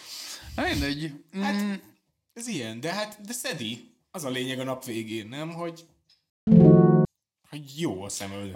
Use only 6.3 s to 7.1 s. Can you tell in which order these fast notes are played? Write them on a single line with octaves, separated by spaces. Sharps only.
A3 F3 D#3 F#4 D#4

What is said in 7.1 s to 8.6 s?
hogy jó a szemöldöke.